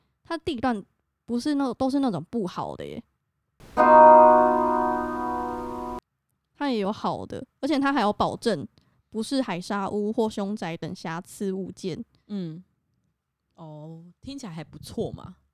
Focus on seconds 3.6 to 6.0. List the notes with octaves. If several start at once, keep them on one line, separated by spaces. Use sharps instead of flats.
B3 D#4 F4 F#4